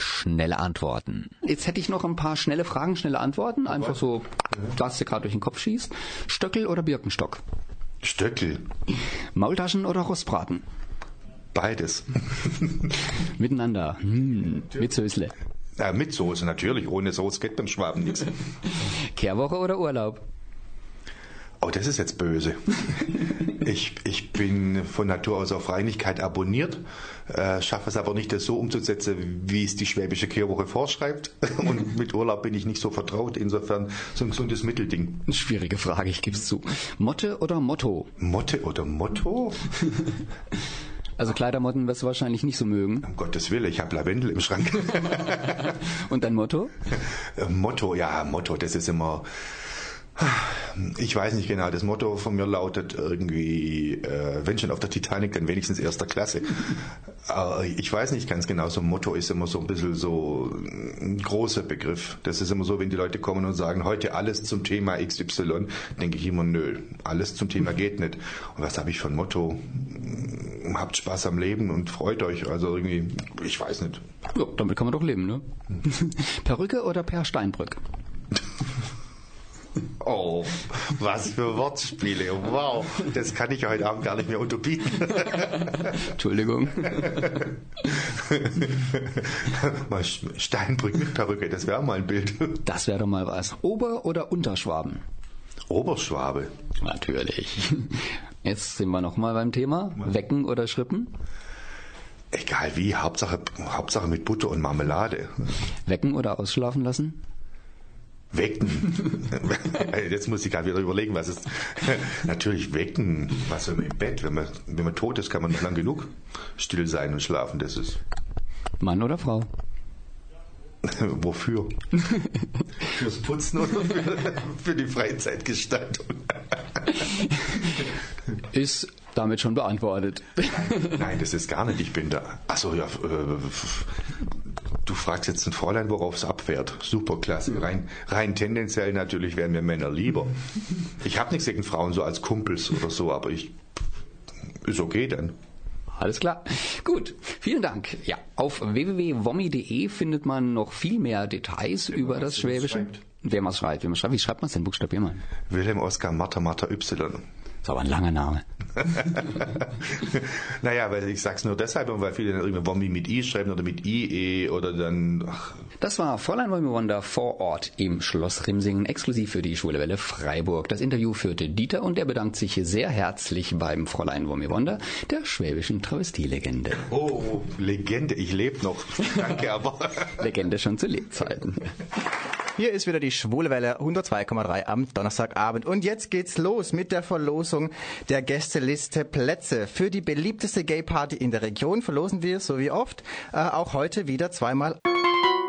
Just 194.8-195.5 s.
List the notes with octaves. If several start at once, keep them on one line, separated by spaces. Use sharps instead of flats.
F4 C#6
C#6
F4 C6
C6
F#4 B5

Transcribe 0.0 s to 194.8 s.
schnelle Antworten. Jetzt hätte ich noch ein paar schnelle Fragen, schnelle Antworten. Einfach so, was dir gerade durch den Kopf schießt. Stöckel oder Birkenstock? Stöckel. Maultaschen oder Rostbraten? Beides. Miteinander. Hm, mit Sösle. Ja, mit Soße natürlich. Ohne Soße geht beim Schwaben nichts. Kehrwoche oder Urlaub? Oh, das ist jetzt böse. Ich, ich bin von Natur aus auf Reinigkeit abonniert, äh, schaffe es aber nicht, das so umzusetzen, wie es die schwäbische Kehrwoche vorschreibt. Und mit Urlaub bin ich nicht so vertraut. Insofern so ein gesundes Mittelding. Schwierige Frage, ich gebe es zu. Motte oder Motto? Motte oder Motto? Also Kleidermotten wirst du wahrscheinlich nicht so mögen. Um Gottes Willen, ich habe Lavendel im Schrank. Und dein Motto? Äh, Motto, ja, Motto, das ist immer. Ich weiß nicht genau, das Motto von mir lautet irgendwie, äh, wenn schon auf der Titanic, dann wenigstens erster Klasse. äh, ich weiß nicht ganz genau, so ein Motto ist immer so ein bisschen so ein großer Begriff. Das ist immer so, wenn die Leute kommen und sagen, heute alles zum Thema XY, denke ich immer, nö, alles zum Thema geht nicht. Und was habe ich für ein Motto? Habt Spaß am Leben und freut euch. Also irgendwie, ich weiß nicht. Ja, damit kann man doch leben, ne? Perücke oder Per Steinbrück? Oh, was für Wortspiele. Wow, das kann ich heute Abend gar nicht mehr unterbieten. Entschuldigung. mal Steinbrück mit Perücke, das wäre mal ein Bild. Das wäre doch mal was. Ober- oder Unterschwaben? Oberschwabe. Natürlich. Jetzt sind wir nochmal beim Thema. Wecken oder Schrippen? Egal wie, Hauptsache, Hauptsache mit Butter und Marmelade. Wecken oder ausschlafen lassen? Wecken. Jetzt muss ich gerade wieder überlegen, was ist. Natürlich wecken. Was im Bett? Wenn man, wenn man tot ist, kann man noch lang genug still sein und schlafen. Das ist. Mann oder Frau? Wofür? Fürs Putzen oder für, für die Freizeitgestaltung? Ist damit schon beantwortet. Nein, das ist gar nicht. Ich bin da. Achso, ja. Äh, du fragst jetzt ein Fräulein, worauf es abfährt. Super klasse. Rein, rein tendenziell natürlich wären mir Männer lieber. Ich habe nichts gegen Frauen so als Kumpels oder so, aber ich. Ist okay dann. Alles klar. Gut, vielen Dank. Ja, auf www.wommi.de findet man noch viel mehr Details über das Schwäbische. schreibt. Wer man schreibt, wie man schreibt. Wie schreibt man es denn? Buchstabier mal. Wilhelm Oskar Martha Martha Y. ist aber ein langer Name. naja, weil ich sag's nur deshalb, weil viele dann irgendwie Wommi mit I schreiben oder mit IE oder dann. Ach, Das war Fräulein Wolmi Wonder vor Ort im Schloss Rimsingen, exklusiv für die Schwule Welle Freiburg. Das Interview führte Dieter und er bedankt sich sehr herzlich beim Fräulein Wolmi Wonder, der schwäbischen Travestielegende. oh, Legende, ich lebe noch. Danke, aber. Legende schon zu Lebzeiten. Hier ist wieder die Schwule Welle 102,3 am Donnerstagabend. Und jetzt geht's los mit der Verlosung der Gästeliste Plätze. Für die beliebteste Gay-Party in der Region verlosen wir, so wie oft, äh, auch heute wieder zweimal